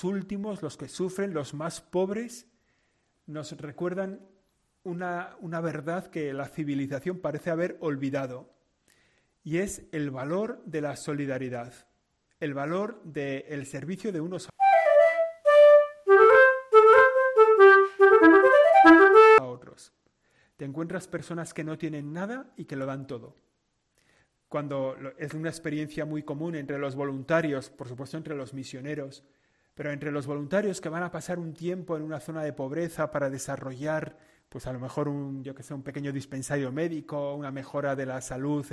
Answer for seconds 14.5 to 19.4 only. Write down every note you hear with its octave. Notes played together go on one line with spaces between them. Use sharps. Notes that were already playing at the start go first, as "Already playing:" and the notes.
G5
E5
D5
E5
D5
G4
A4
C5
A4
A4
C5
C5
A4
G4
G4
A4
E4
G4
C5
D5
E5
G5
E4
G4
A4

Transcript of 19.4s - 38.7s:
a otros. Te encuentras personas que no tienen nada y que lo dan todo cuando es una experiencia muy común entre los voluntarios, por supuesto entre los misioneros, Pero entre los voluntarios que van a pasar un tiempo en una zona de pobreza para desarrollar, pues a lo mejor un, yo que sé, un pequeño dispensario médico, una mejora de la salud